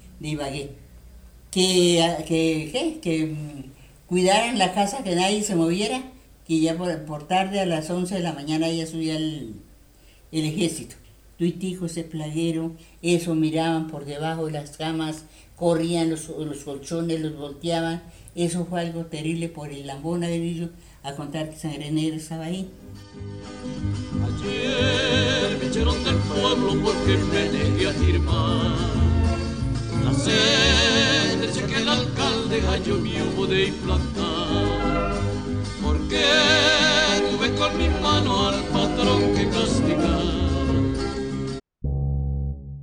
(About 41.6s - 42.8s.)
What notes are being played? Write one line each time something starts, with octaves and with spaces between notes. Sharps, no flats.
C#2